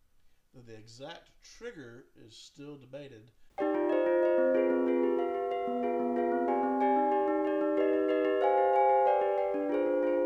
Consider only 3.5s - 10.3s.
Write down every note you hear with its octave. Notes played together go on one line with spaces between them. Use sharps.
D#4 G4 D5 G5
F4
C5 D#5
F4
C5 D#5
C4
F4 G#4 B4
C4
F4 G#4 B4
G4
B4 F5
G4
B4 F5
B3
F4 G#4 B4 F5
B3
F4 G#4 B4 F5
C4
G4 D5 G#5
C4
G4 D5 G#5
D#4
G4 D5
D#4
G4 D5
D#4
G4 B4 D#5
D#4
G4 B4 D#5
G4
C5 F5 G#5
G4
C5 F5 G#5
G4
B4 D5 G5
G4
B4 D5 G5
D4
F4 G#4 C5
D4
F4 G#4 C5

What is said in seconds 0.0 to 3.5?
Though the exact trigger is still debated,